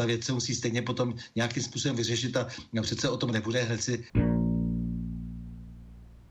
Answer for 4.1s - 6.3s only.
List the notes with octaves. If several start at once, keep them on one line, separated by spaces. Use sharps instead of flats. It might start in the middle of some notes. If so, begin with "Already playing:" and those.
A#1 A#2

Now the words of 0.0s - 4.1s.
věc se musí stejně potom nějakým způsobem vyřešit a přece o tom nebude hned si